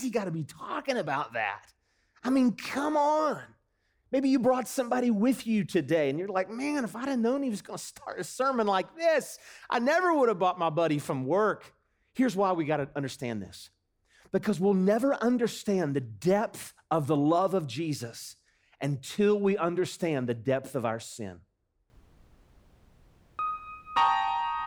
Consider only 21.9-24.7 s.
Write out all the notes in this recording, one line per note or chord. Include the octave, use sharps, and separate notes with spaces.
D#6
G5 A5 A#5 C#6 D#6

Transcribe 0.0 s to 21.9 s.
he got to be talking about that? I mean, come on. Maybe you brought somebody with you today and you're like, man, if I'd have known he was going to start a sermon like this, I never would have bought my buddy from work. Here's why we got to understand this because we'll never understand the depth of the love of Jesus until we understand the depth of our sin.